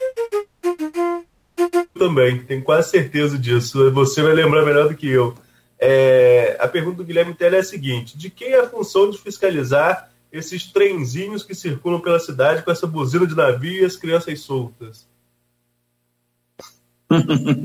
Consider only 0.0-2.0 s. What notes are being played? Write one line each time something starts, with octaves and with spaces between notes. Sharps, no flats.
C5
A#4
G#4
F4
D#4
F4
F4
F4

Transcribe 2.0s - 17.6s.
também. Tenho quase certeza disso. Você vai lembrar melhor do que eu. É, a pergunta do Guilherme Teller é a seguinte: de quem é a função de fiscalizar esses trenzinhos que circulam pela cidade com essa buzina de navio e as crianças soltas?